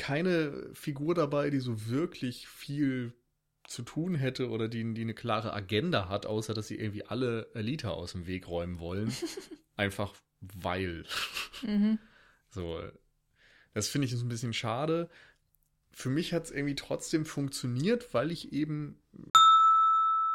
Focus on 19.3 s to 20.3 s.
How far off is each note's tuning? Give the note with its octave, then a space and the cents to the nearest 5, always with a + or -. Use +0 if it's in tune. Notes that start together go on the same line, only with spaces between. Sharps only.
E6 -10